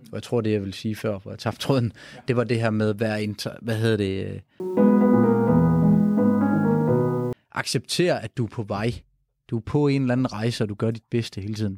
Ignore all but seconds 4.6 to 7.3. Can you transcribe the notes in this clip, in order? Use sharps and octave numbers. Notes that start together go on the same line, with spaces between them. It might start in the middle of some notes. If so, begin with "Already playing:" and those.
Already playing: F#3
G#3 B3
B3
A#2
A#3
E2 B3
G#3
G#2 B3
C#4
D#3
A#3
B2 B3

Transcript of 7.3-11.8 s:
acceptere, at du er på vej. Du er på en eller anden rejse, og du gør dit bedste hele tiden.